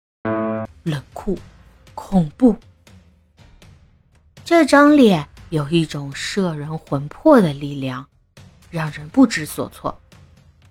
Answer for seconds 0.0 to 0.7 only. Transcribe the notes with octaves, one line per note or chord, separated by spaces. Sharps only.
A2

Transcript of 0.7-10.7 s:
冷酷、恐怖。这张脸。有一种摄人魂魄的力量，让人不知所措。